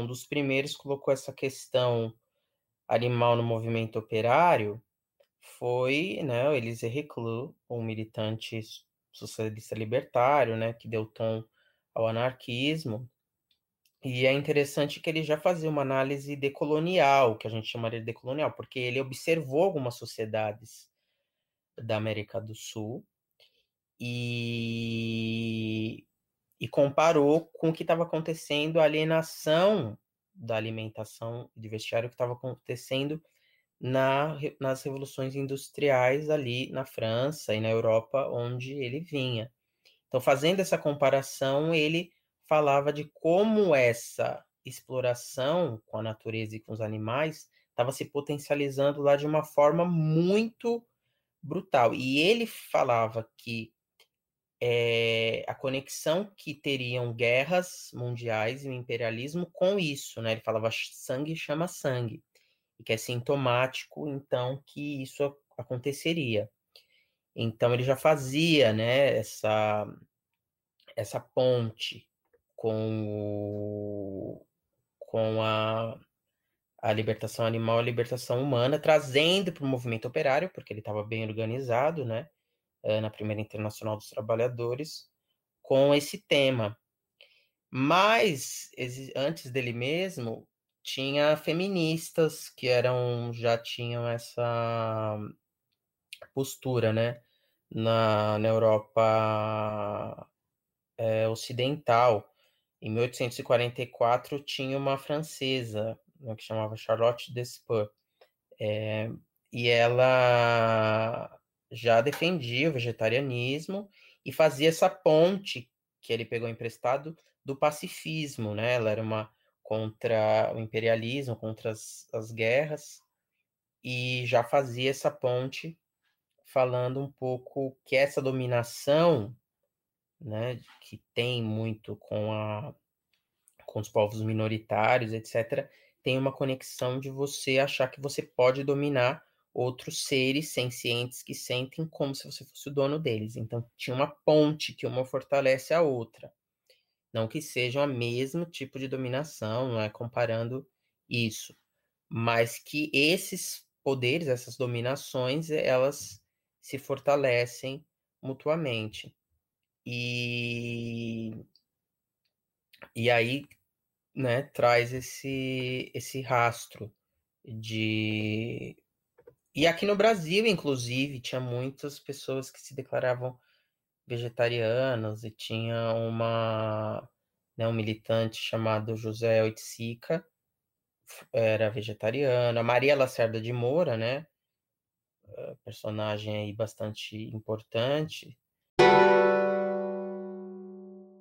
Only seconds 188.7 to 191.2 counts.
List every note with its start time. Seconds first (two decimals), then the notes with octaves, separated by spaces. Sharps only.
188.79 G3 F#4 A4 B4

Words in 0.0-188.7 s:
Um dos primeiros colocou essa questão animal no movimento operário foi né, o Elise Reclus, um militante socialista libertário, né, que deu tom ao anarquismo. E é interessante que ele já fazia uma análise decolonial, que a gente chamaria de decolonial, porque ele observou algumas sociedades da América do Sul e, e comparou com o que estava acontecendo a alienação da alimentação e de vestiário que estava acontecendo na, nas revoluções industriais ali na França e na Europa, onde ele vinha. Então, fazendo essa comparação, ele falava de como essa exploração com a natureza e com os animais estava se potencializando lá de uma forma muito brutal. E ele falava que é, a conexão que teriam guerras mundiais e o imperialismo com isso, né? Ele falava sangue chama sangue, e que é sintomático, então, que isso aconteceria. Então, ele já fazia, né, essa, essa ponte com, o, com a, a libertação animal a libertação humana, trazendo para o movimento operário, porque ele estava bem organizado, né, é, na Primeira Internacional dos Trabalhadores, com esse tema. Mas, antes dele mesmo, tinha feministas que eram já tinham essa postura, né, na, na Europa é, ocidental. Em 1844 tinha uma francesa né, que chamava Charlotte Despeux, é, e ela já defendia o vegetarianismo e fazia essa ponte que ele pegou emprestado do pacifismo, né? Ela era uma contra o imperialismo, contra as, as guerras, e já fazia essa ponte falando um pouco que essa dominação, né, que tem muito com a com os povos minoritários, etc., tem uma conexão de você achar que você pode dominar outros seres sencientes que sentem como se você fosse o dono deles. Então, tinha uma ponte que uma fortalece a outra. Não que sejam o mesmo tipo de dominação, não é comparando isso, mas que esses poderes, essas dominações, elas se fortalecem mutuamente. E, e aí, né, traz esse, esse rastro de. E aqui no Brasil, inclusive, tinha muitas pessoas que se declaravam vegetarianas e tinha uma né, um militante chamado José Oiticica, era vegetariana, Maria Lacerda de Moura, né, personagem aí bastante importante